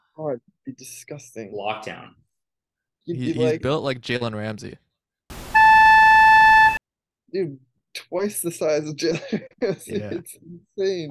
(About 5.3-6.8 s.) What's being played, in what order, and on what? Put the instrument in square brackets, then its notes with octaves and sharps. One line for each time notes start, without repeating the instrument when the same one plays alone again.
[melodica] A5